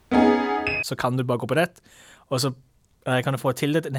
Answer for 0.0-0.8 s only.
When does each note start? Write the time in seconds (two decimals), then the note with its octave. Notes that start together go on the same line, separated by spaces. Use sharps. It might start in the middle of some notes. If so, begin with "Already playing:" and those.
0.11 B3 C#4 D#4 G#4
0.67 D#7